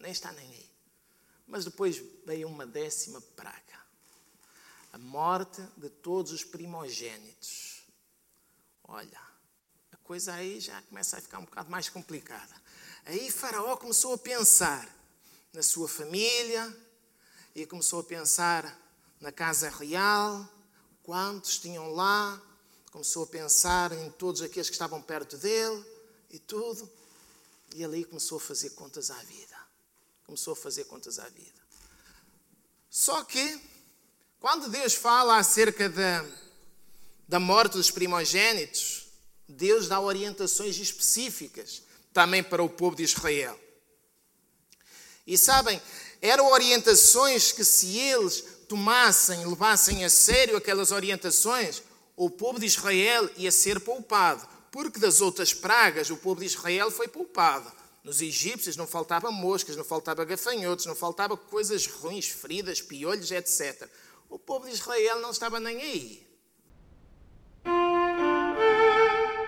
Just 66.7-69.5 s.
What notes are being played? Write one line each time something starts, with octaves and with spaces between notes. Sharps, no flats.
F4
D4 F4
A4 G5